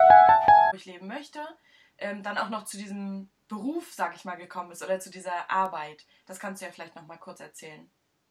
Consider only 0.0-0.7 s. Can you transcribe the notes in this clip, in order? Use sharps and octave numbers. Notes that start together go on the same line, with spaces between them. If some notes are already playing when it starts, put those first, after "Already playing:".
Already playing: E5 F#5
G#5
A5
G#5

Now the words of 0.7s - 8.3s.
ich leben möchte, ähm, dann auch noch zu diesem Beruf, sag ich mal, gekommen bist oder zu dieser Arbeit. Das kannst du ja vielleicht noch mal kurz erzählen.